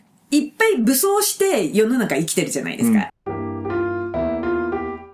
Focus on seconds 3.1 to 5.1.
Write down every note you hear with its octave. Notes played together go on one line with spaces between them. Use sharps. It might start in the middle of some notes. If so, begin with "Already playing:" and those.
G2 E3 A#3 G4
G4
F4
E2 E3 A#3 E4
F4
G4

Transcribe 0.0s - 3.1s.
いっぱい武装して世の中生きてるじゃないですか。